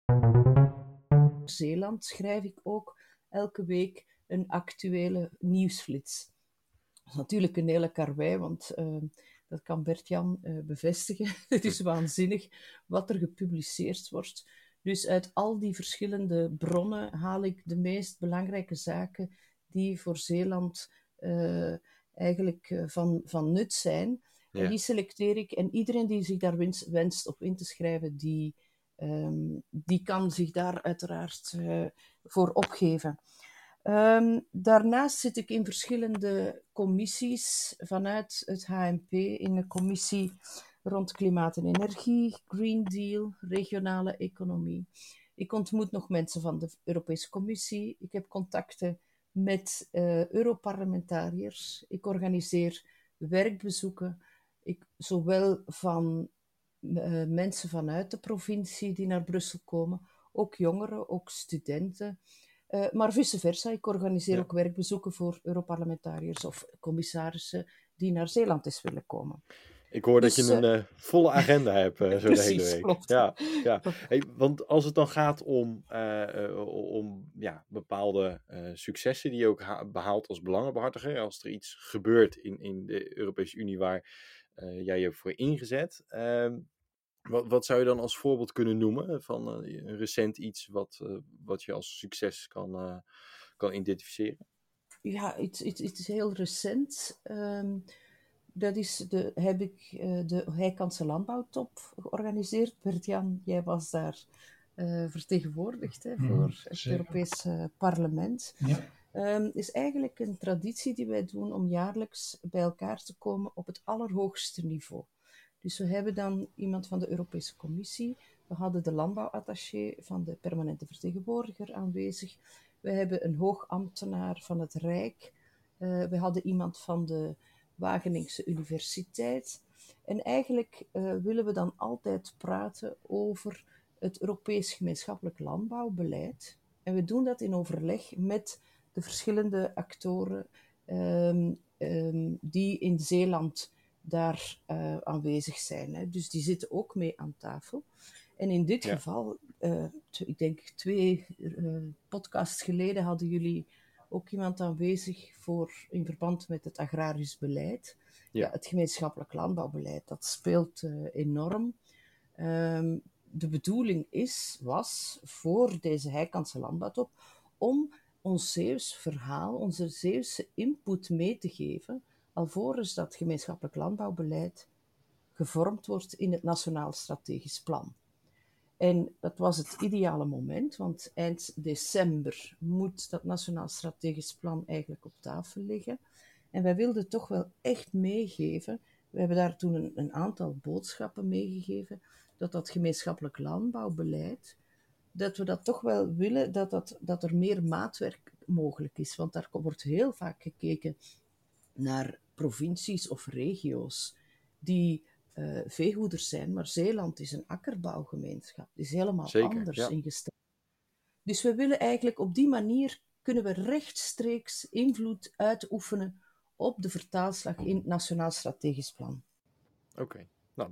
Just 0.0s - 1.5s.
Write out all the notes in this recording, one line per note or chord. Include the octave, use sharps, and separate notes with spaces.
B2
A#2
B2
C3
C#3
D3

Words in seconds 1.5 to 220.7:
Zeeland, schrijf ik ook elke week een actuele nieuwsflits. Dat is natuurlijk een hele karwei, want uh, dat kan Bert-Jan uh, bevestigen. Het is waanzinnig wat er gepubliceerd wordt. Dus uit al die verschillende bronnen haal ik de meest belangrijke zaken die voor Zeeland uh, eigenlijk van, van nut zijn. Ja. En die selecteer ik. En iedereen die zich daar wenst, wenst op in te schrijven, die, um, die kan zich daar uiteraard uh, voor opgeven. Um, daarnaast zit ik in verschillende commissies vanuit het HMP, in de commissie rond klimaat en energie, Green Deal, regionale economie. Ik ontmoet nog mensen van de Europese Commissie. Ik heb contacten met uh, Europarlementariërs. Ik organiseer werkbezoeken, ik, zowel van uh, mensen vanuit de provincie die naar Brussel komen, ook jongeren, ook studenten. Uh, maar vice versa, ik organiseer ja. ook werkbezoeken voor Europarlementariërs of commissarissen die naar Zeeland eens willen komen. Ik hoor dus, dat je een uh, volle agenda hebt uh, zo precies, de hele week. Klopt. Ja, ja. Hey, want als het dan gaat om, om ja, bepaalde successen die je ook behaalt als belangenbehartiger, als er iets gebeurt in, in de Europese Unie waar jij je voor ingezet, ehm, wat, wat zou je dan als voorbeeld kunnen noemen van een recent iets wat, wat je als succes kan, kan identificeren? Ja, iets, iets, iets heel recent. Um, dat is de, heb ik uh, de Heikantse Landbouwtop georganiseerd. Bert-Jan, jij was daar uh, vertegenwoordigd hè, voor mm, het Europese parlement. Ja. Um, is eigenlijk een traditie die wij doen om jaarlijks bij elkaar te komen op het allerhoogste niveau. Dus we hebben dan iemand van de Europese Commissie, we hadden de landbouwattaché van de permanente vertegenwoordiger aanwezig, we hebben een hoogambtenaar van het Rijk, uh, we hadden iemand van de Wageningse Universiteit. En eigenlijk uh, willen we dan altijd praten over het Europees gemeenschappelijk landbouwbeleid. En we doen dat in overleg met de verschillende actoren um, um, die in Zeeland daar uh, aanwezig zijn. Hè. Dus die zitten ook mee aan tafel. En in dit ja. geval, uh, ik denk twee podcasts geleden hadden jullie ook iemand aanwezig voor, in verband met het agrarisch beleid. Ja. ja het gemeenschappelijk landbouwbeleid, dat speelt uh, enorm. Um, de bedoeling is, was voor deze Heikantse landbouwtop om ons Zeeuws verhaal, onze Zeeuwse input mee te geven, alvorens dat gemeenschappelijk landbouwbeleid gevormd wordt in het Nationaal Strategisch Plan. En dat was het ideale moment, want eind december moet dat Nationaal Strategisch Plan eigenlijk op tafel liggen. En wij wilden toch wel echt meegeven, we hebben daar toen een, een aantal boodschappen meegegeven, dat dat gemeenschappelijk landbouwbeleid, dat we dat toch wel willen, dat, dat, dat er meer maatwerk mogelijk is. Want daar wordt heel vaak gekeken naar provincies of regio's die uh, veehoeders zijn, maar Zeeland is een akkerbouwgemeenschap. Het is helemaal Zeker, anders ja. ingesteld. Dus we willen eigenlijk op die manier kunnen we rechtstreeks invloed uitoefenen op de vertaalslag in het Nationaal Strategisch Plan. Oké. Okay. Nou,